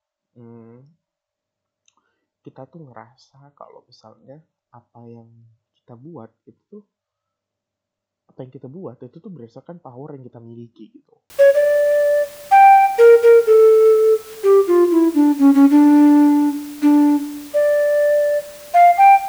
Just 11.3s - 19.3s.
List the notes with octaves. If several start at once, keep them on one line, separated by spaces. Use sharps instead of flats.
C#5
D5
G5
A#4
A#4
A4
G4
F4
E4
D4
C#4
C#4
D4
D4
D5
F5
G5